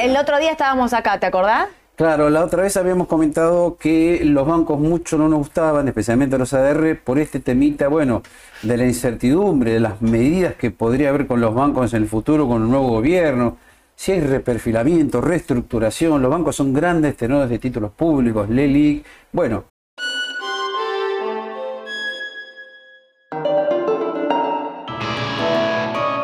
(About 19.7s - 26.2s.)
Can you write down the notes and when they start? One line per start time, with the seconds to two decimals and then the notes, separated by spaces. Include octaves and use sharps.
20.00 F#6
20.40 G4 C6
20.76 G4 A4
21.21 A3
21.55 C5
21.88 G#6
23.32 D#3
23.45 D5
23.57 G4
23.71 F4
23.87 A4
24.01 E4
24.15 D4
24.30 A#5
24.44 A5
24.88 D#1 E4 D6 G7
25.01 B1 A2 G#3 D5
25.17 C#3 G#5
25.39 B3 E4 A4 E5
25.55 B2
25.95 C#4 D5 D#5 C#6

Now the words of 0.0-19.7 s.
El otro día estábamos acá, ¿te acordás? Claro, la otra vez habíamos comentado que los bancos mucho no nos gustaban, especialmente los ADR, por este temita, bueno, de la incertidumbre, de las medidas que podría haber con los bancos en el futuro, con el nuevo gobierno si hay reperfilamiento, reestructuración, los bancos son grandes tenores de títulos públicos, LELIC, bueno.